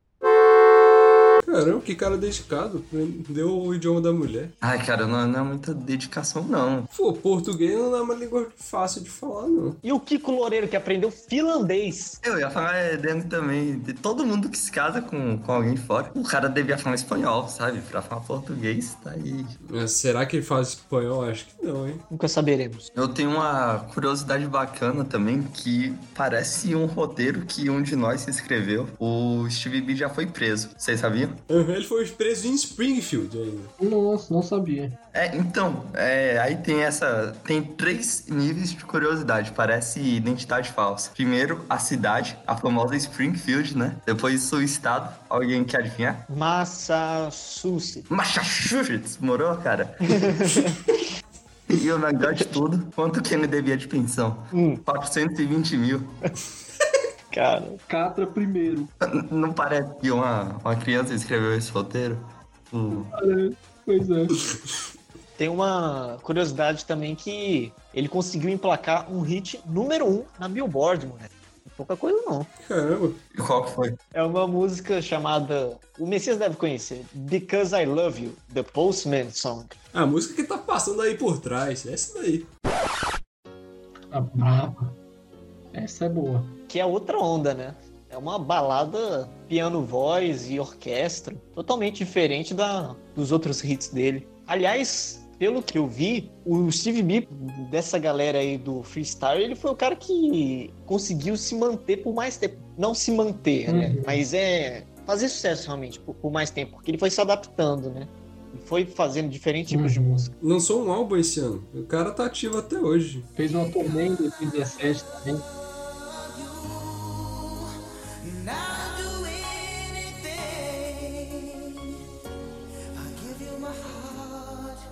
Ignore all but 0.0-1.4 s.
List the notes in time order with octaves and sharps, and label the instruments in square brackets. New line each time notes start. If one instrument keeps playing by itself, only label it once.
[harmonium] F#4 A4 C5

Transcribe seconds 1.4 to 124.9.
Caramba, que cara dedicado. Aprendeu o idioma da mulher. Ai, cara, não, não é muita dedicação, não. Pô, português não é uma língua fácil de falar, não. E o Kiko Loureiro, que aprendeu finlandês. Eu ia falar é, também. De todo mundo que se casa com, com alguém de fora, o cara devia falar espanhol, sabe? Pra falar português, tá aí. Mas será que ele fala espanhol? Acho que não, hein? Nunca Eu tenho uma curiosidade bacana também, que parece um roteiro que um de nós escreveu. O Steve B já foi preso. Vocês sabiam? Uhum, Ele foi preso em Springfield ainda. Nossa, não sabia. É, então, é, aí tem essa. Tem três níveis de curiosidade. Parece identidade falsa. Primeiro, a cidade, a famosa Springfield, né? Depois o estado. Alguém quer adivinhar? Massachusetts. Massachusetts, morou, cara? e o melhor de tudo, quanto que ele devia de pensão? 420 mil. Cara. Catra primeiro. Não parece que uma, uma criança escreveu esse roteiro? O- Pois é. Tem uma curiosidade também que ele conseguiu emplacar um hit número um na Billboard, moleque. Pouca coisa não. Caramba. E qual que foi? É uma música chamada. O Messias deve conhecer. Because I Love You, The Postman Song. A música que tá passando aí por trás. Essa daí. A braba. Essa é boa. Que é outra onda, né? É uma balada piano-voz e orquestra, totalmente diferente da, dos outros hits dele. Aliás, pelo que eu vi, o Steve B, dessa galera aí do freestyle, ele foi o cara que conseguiu se manter por mais tempo. Não se manter, né? Uhum. Mas é fazer sucesso realmente por, por mais tempo, porque ele foi se adaptando, né? Ele foi fazendo diferentes tipos de Uhum. música. Lançou um álbum esse ano. O cara tá ativo até hoje. Fez uma turnê em 2017 também.